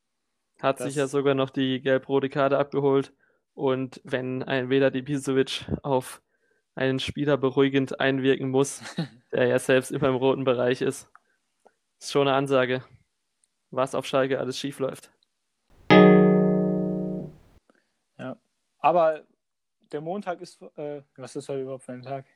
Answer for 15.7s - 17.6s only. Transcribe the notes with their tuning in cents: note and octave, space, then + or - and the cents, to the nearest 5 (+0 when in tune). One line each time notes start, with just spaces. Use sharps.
D#3 +0 F#3 +0 G#4 +0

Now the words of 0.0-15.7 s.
Hat sich ja sogar noch die gelb-rote Karte abgeholt. Und wenn ein Veda Dibisovic auf einen Spieler beruhigend einwirken muss, der ja selbst immer im roten Bereich ist, ist schon eine Ansage, was auf Schalke alles schief läuft.